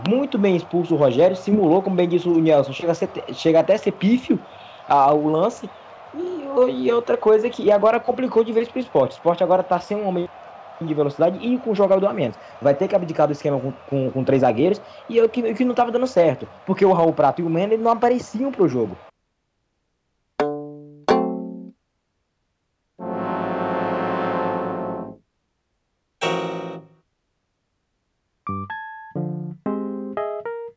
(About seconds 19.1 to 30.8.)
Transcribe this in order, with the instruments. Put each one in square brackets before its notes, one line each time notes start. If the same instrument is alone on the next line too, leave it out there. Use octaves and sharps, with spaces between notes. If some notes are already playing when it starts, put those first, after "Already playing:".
[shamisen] D3
F#3 A3 C4
[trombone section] A1 G#2 F3 F#3 A3 C4
[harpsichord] A1 F3 F#4 A#4 E5 G5
[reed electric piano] G2 D6
A5 G#6
D3 F3
G#3 C4 G4 C5
G#4 D#5 E5
A#4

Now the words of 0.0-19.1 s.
Muito bem expulso o Rogério, simulou, como bem disse o Nelson, chega, ser, chega até a ser pífio o lance. E, e outra coisa que e agora complicou de vez pro esporte. O esporte agora tá sem um homem de velocidade e com um jogador a menos. Vai ter que abdicar do esquema com, com, com três zagueiros e é o que, o que não tava dando certo. Porque o Raul Prato e o Mena não apareciam pro jogo.